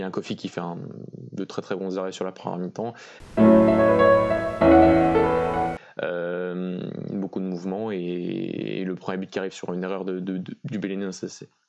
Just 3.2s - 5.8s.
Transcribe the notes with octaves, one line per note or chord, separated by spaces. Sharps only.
A2 F#3 A3 C#4 E5
E5
C#5
B4
C#5
E5
E2 E3 C#4 E5
F#5
E5
A4
B4
F#5